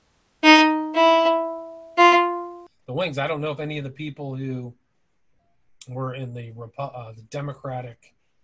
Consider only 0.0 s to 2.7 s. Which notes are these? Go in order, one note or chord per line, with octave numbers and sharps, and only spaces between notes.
D#4
E4
F4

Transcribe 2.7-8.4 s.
the wings. I don't know if any of the people who were in the, uh, the Democratic